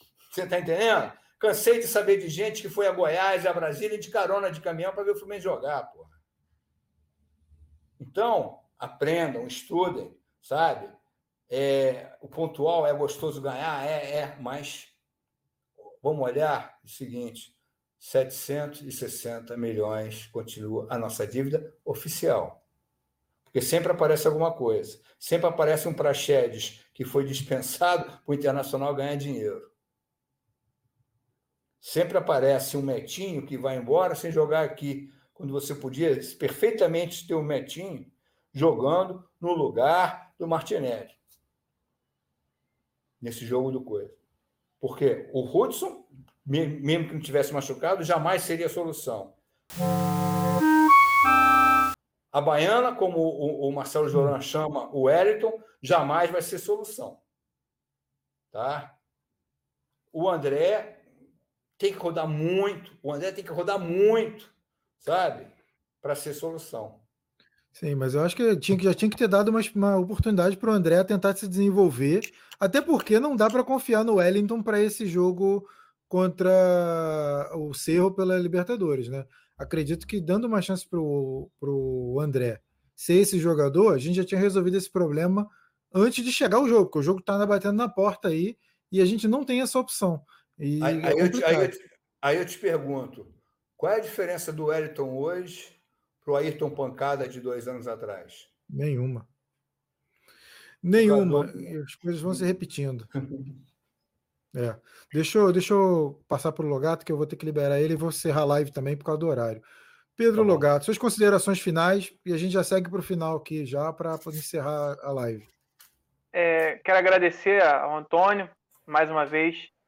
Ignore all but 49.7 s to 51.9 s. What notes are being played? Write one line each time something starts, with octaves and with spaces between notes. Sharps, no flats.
G#2 D3 F3
D#4
C#6
F2 D4 G5 D6 E6